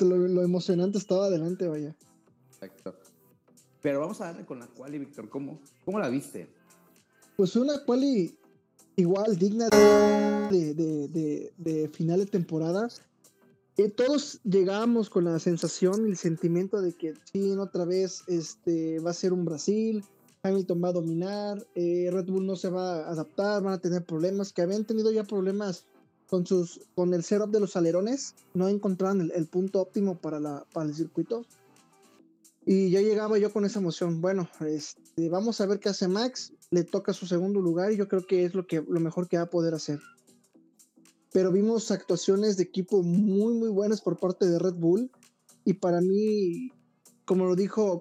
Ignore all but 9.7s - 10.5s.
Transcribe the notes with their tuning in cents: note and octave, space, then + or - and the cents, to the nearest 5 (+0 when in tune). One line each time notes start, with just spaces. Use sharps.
G#3 +0 C#4 +15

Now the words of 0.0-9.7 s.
lo, emocionante estaba adelante, vaya. Exacto. Pero vamos a darle con la quali, Víctor. ¿Cómo, ¿Cómo la viste? Pues una quali igual digna